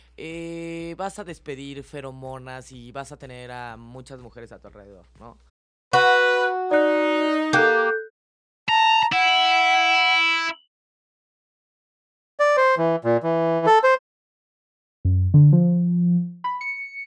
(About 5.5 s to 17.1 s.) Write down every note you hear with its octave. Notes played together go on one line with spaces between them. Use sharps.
F#4 B4
D#4 D5 F#6
A#3 G4 A4 F#6 G6
A5 A#5
E4 F#5
D5
C5
E3
A#2
E3
A4
C5
F#2
D3
F3
B5
C#7